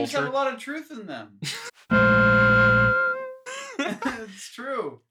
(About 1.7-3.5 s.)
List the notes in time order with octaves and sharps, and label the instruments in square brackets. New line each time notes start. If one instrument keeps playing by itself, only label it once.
[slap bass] A#1 G#3 A3 [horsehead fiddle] C5 [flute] F6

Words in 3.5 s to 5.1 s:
it's true.